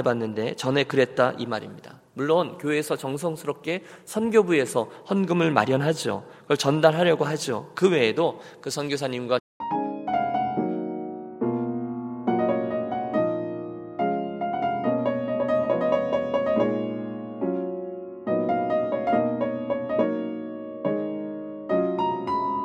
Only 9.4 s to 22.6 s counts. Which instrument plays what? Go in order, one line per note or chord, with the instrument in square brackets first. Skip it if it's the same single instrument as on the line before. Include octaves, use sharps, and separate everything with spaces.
[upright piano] A#5
D#3 G#3 C#4 G#5
F#5
F5
F#5
D#3 F#3 A#3
B2 A#3 F4
A#2 F#3 A#3 F4 F#5
D#5
C#5
D#5
F#5
A#2 F3 A#3 D#4 D#5
F3 G#3 C#4 F5
F5
F#5
F5
B2 A#3 C#4 D#5
C#5
D#5
C#5
D#5
D#5
F3 B3 F4 C#5
D#5
C#5
C#5
C#5
D#5
A#2 G#3 D#4 C#5
F#3 C#4 F4
A#2 F#3 B3 D#4 D#5
F5
D#5
C#5
F5
B2 A#3 D#4 D#5
C#5
C#5
D#5
F#3 A#3 D#4 C#5
D#3 G#3 D#4 C#5
F#3 C#4 F4 D#5
A#5
B5